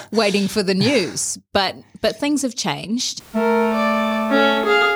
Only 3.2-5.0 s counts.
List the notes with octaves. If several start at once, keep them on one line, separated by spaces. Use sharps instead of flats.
A3 A#4
D5
C#4 A4
G#4 F5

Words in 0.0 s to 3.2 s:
waiting for the news. But but things have changed.